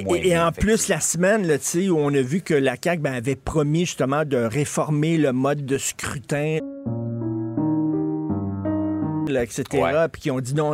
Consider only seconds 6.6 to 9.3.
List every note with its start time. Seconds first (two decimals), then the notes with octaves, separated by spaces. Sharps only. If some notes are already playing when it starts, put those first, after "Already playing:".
Already playing: C#4
6.86 A#2
7.21 E4
7.57 D#3
7.93 G4
8.29 G2
8.65 D#4
9.02 D#3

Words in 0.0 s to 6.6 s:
moins et- et bien, en plus, la semaine, là, où on a vu que la CAQ ben, avait promis justement de réformer le mode de scrutin,